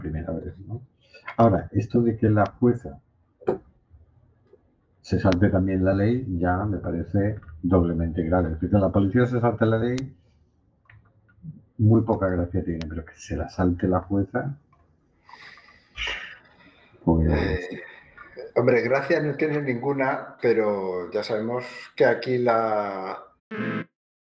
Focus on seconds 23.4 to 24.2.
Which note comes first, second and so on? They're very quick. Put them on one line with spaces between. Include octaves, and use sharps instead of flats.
A3 G#3 A#2 C4 E3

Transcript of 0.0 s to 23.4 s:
primera vez. Ahora, esto de que la jueza se salte también la ley, ya me parece doblemente grave. Es decir, que la policía se salte la ley, muy poca gracia tiene, pero que se la salte la jueza, pues Eh, hombre, gracia no tiene ninguna, pero ya sabemos que aquí la,